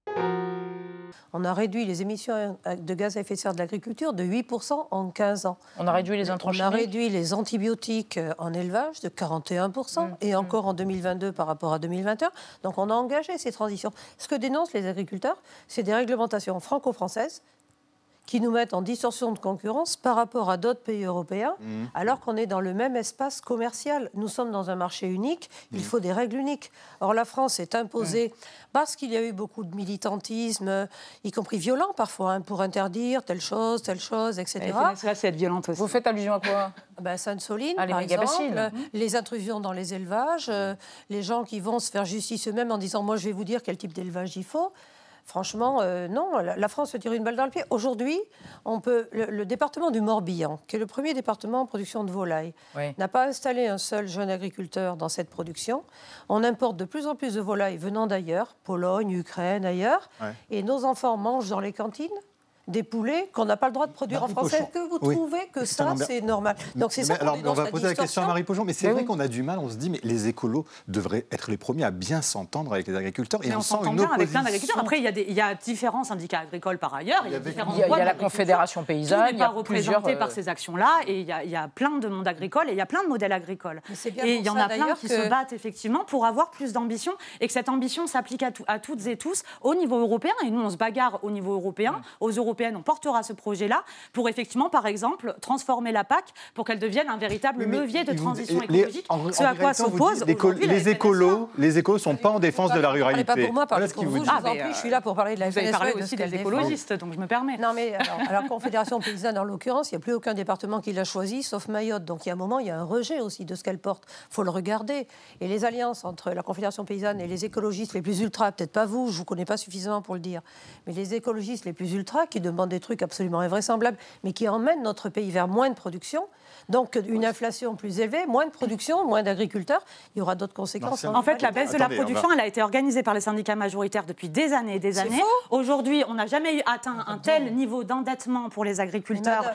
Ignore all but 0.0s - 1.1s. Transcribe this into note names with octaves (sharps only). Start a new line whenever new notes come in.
G#4
F3 F#4 A#4